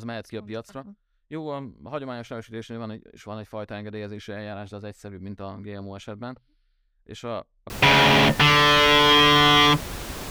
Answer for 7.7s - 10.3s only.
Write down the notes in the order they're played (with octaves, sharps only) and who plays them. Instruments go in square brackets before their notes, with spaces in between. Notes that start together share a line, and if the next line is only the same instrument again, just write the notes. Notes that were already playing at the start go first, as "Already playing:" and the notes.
[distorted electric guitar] D2 C#3
D3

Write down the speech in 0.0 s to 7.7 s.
mehet ki a piacra. Jó, a hagyományos nevesítésnél van egy, is van egyfajta engedélyezési eljárás, de az egyszerűbb, mint a GMO esetben. És a, a